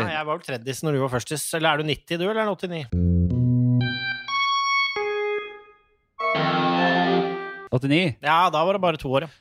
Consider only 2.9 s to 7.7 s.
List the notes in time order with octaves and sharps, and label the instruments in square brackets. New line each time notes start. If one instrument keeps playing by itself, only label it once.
[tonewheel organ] F2
B2
G5
C#6
G#4
[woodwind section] A#3 E5 C#6
[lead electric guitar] F2 [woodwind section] D#3
[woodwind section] C3 G5 A5
G4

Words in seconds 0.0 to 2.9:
Nei, jeg var vel tredjes når du var førstis. Eller er du 90, du, eller er du 89?